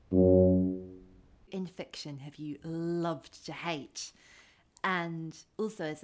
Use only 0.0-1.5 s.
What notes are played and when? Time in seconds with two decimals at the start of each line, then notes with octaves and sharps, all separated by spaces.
0.12 F#2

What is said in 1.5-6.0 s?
in fiction have you loved to hate? And also, as